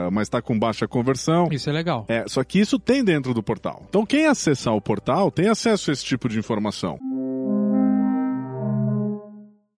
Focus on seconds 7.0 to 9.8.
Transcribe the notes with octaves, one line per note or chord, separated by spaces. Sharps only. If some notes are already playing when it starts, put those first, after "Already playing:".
Already playing: C4
C3
G#3
C4
D#3
C3
G#3
G#3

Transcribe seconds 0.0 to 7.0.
mas tá com baixa conversão. Isso é legal. É, só que isso tem dentro do portal. Então quem acessar o portal tem acesso a esse tipo de informação.